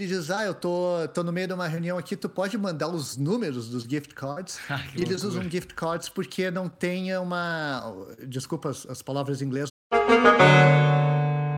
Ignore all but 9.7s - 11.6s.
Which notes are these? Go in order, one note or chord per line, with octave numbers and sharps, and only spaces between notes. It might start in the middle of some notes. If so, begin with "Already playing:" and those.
A#3 G#4
A#3 B3
G#3 A#3
D3 F#3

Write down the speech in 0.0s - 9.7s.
diz: Ah, eu tô, tô no meio de uma reunião aqui, tu pode mandar os números dos gift cards. Ah, e eles loucura. usam gift cards porque não tem uma. Desculpa as, as, palavras em inglês,